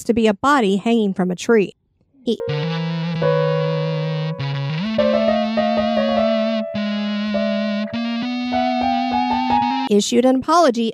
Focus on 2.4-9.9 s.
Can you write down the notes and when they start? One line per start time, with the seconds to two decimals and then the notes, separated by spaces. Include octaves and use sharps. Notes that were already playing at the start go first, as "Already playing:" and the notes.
Already playing: A#4 C5
2.48 D3
2.63 E3
3.15 E3
3.22 D#3 B4 C#5
4.39 C#3
4.54 C#3
4.69 D#3
4.84 A3
4.98 A3 C5 D5
5.13 D5 E5
5.28 D#5 F5
5.57 D#5 F5
5.77 D#5 F5
5.97 C#5 D#5
6.08 F5
6.17 D5 E5
6.75 G#3
7.34 D5 E5
7.93 A#3
8.22 B3
8.52 E5 F#5
8.81 F5 G5
9.11 F#5 G#5
9.30 G5 A5
9.50 G#5 A#5
9.62 B3
9.70 C4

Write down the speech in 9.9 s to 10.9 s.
issued an apology